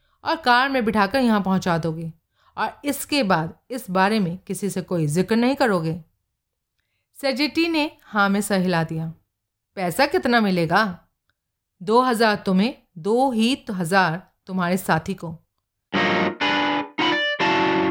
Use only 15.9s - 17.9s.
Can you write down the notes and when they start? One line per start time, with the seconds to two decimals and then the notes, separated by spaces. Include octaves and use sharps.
15.94 G2 F3 F#3 A#3 D#4
16.41 D4 G#4 B4
16.99 D#4 F4 F#5 B5
17.12 D5
17.40 F#2 E4 F#4 D5 F5 A5